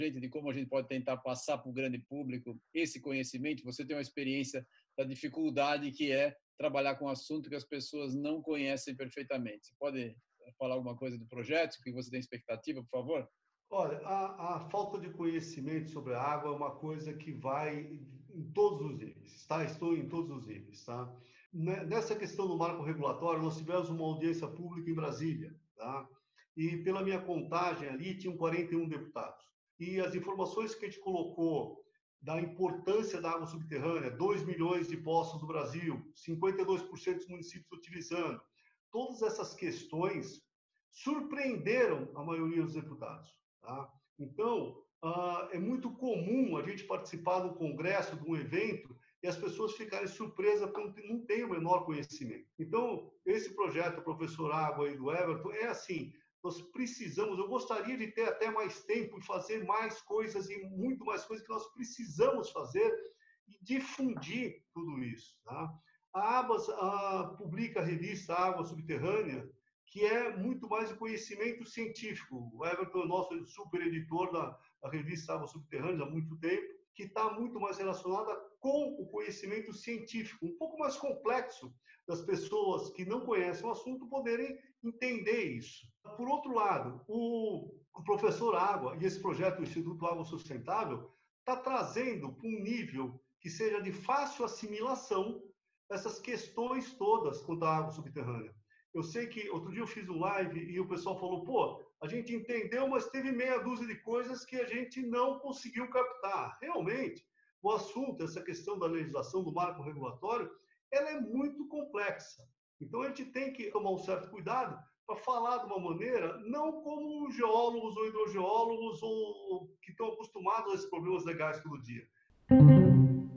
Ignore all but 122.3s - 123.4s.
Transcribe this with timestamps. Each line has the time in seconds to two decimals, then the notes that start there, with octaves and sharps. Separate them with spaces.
122.51 C4
122.60 D3
122.68 C4
122.77 F#3
122.85 C3